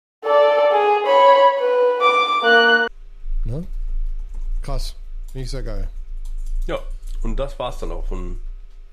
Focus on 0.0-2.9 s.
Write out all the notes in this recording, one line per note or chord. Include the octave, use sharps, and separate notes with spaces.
A4 D5
G#4
C#5 B5
B4
D6
A#3 F#6